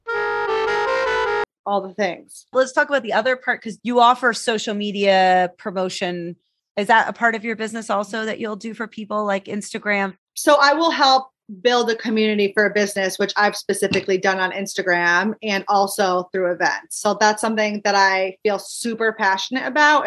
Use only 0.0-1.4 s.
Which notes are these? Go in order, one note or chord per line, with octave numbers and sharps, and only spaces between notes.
G#4 A#4
G4 A4
G#4 A#4
A#4 C5
A4 B4
G#4 A#4